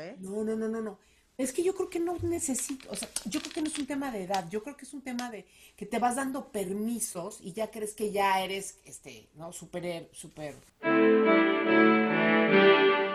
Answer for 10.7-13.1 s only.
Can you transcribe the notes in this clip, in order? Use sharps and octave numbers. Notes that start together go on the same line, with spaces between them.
D3 A3 C4 E4
G3 D4 E4
D3 F#3 A3 E4
E3 A3 D4
G3 D4 G4